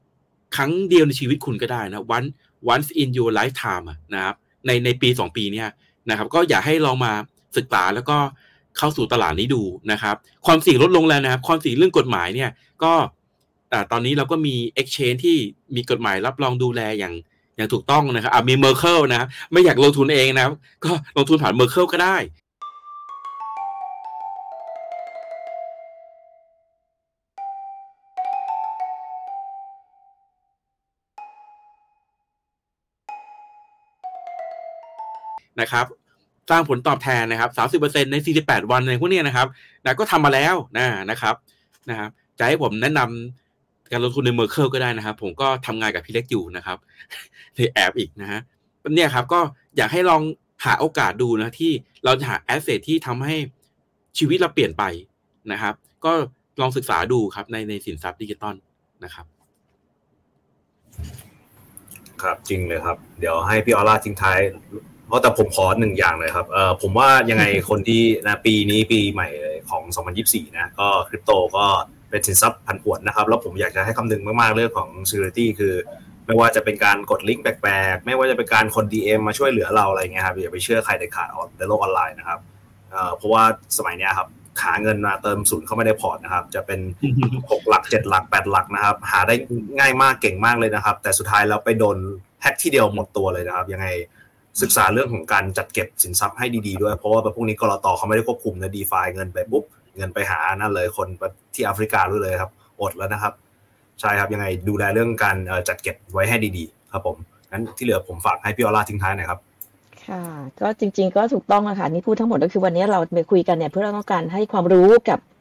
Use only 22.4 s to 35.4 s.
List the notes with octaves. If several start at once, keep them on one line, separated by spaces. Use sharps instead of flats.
D6
C#6
C#6
A5
G5
F#5
A5
G5
F#5
E5
F5
E5
F5
E5
F5
E5
F5
E5
F5
E5
F5
G5
F#5
G5
G#5
A5
G#5
F#5
G5
G#5
G#5
F#5
F5
F5
E5
F5
A#5
A5
A5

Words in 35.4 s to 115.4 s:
นะครับสร้างผลตอบแทนนะครับสามสิบเปอร์เซ็นในสี่สิบแปดวันในพวกนี้นะครับนะก็ทำมาแล้วนะนะครับ นะครับจะให้ผมแนะนำการลงทุนใน Merkle ก็ได้นะครับ ผมก็ทำงานกับพี่เล็กอยู่นะครับ ในแอปอีกนะฮะเนี่ยครับก็อยากให้ลองหาโอกาสดูนะที่เราจะหาแอสเซทที่ทำให้ชีวิตเราเปลี่ยนไปนะครับก็ลองศึกษาดูครับในในสินทรัพย์ดิจิตอลนะครับครับจริงเลยครับ เดี๋ยวให้พี่ออร่าทิ้งท้ายเพราะแต่ผมขอหนึ่งอย่างเลยครับเออผมว่ายังไงคนที่นะปีนี้ปีใหม่ของ 2024 นะ ก็คริปโตก็ เป็นสินทรัพย์พันผวนนะครับ แล้วผมอยากจะให้คำนึงมากๆเรื่องของ security คือ ไม่ว่าจะเป็นการกดลิงก์แปลกๆ ไม่ว่าจะเป็นการคน DM มาช่วยเหลือเราอะไรเงี้ยครับอย่าไปเชื่อใครเด็ดขาดในโลกออนไลน์นะครับ เอ่อเพราะว่าสมัยนี้ครับหาเงินมาเติมศูนย์เข้าไม่ได้พอร์ตนะครับ จะเป็นหกหลักเจ็ดหลักแปดหลักนะครับ หาได้ง่ายมากเก่งมากเลยนะครับ แต่สุดท้ายแล้วไปโดนแฮกที่เดียวหมดตัวเลยนะครับ ยังไงศึกษาเรื่องของการจัดเก็บสินทรัพย์ให้ดีๆด้วย เพราะว่าพวกนี้กรตเขาไม่ได้ควบคุมนะดีฟาเงินไปปุ๊บเงินไปหานั่นเลยคนที่แอฟริกาด้วยเลยครับอดแล้วนะครับใช่ครับยังไงดูแลเรื่องการจัดเก็บไว้ให้ดีๆ ครับผมงั้นที่เหลือผมฝากให้พี่ออร่าทิ้งท้ายหน่อยครับค่ะก็จริง ๆ ก็ถูกต้องอะค่ะนี่พูดทั้งหมดก็คือวันนี้เราไปคุยกันเนี่ยเพื่อเราต้องการให้ความรู้กับ